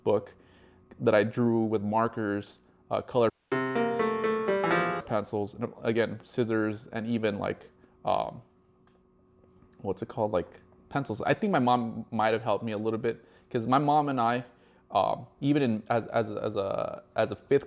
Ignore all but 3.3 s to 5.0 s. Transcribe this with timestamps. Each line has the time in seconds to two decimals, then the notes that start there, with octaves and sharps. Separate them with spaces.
3.52 C3
3.75 A#3
3.99 A3
4.24 A3
4.48 G3
4.64 E3
4.71 F3